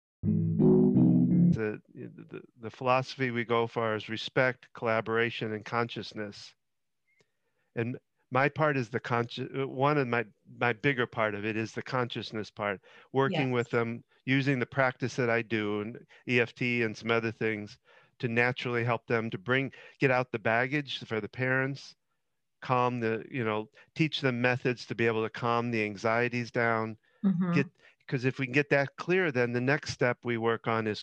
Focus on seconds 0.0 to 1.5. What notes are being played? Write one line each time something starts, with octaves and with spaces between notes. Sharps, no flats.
G#2 E3 G#3
D#3 G3 B3 D#4 F#4
C3 F3 G#3 B3 D#4
C#3 F3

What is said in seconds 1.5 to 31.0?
The, the the philosophy we go for is respect, collaboration, and consciousness. And my part is the conscious one of my my bigger part of it is the consciousness part, working Yes. with them using the practice that I do and EFT and some other things to naturally help them to bring get out the baggage for the parents calm the you know teach them methods to be able to calm the anxieties down Mhm. get because if we can get that clear then the next step we work on is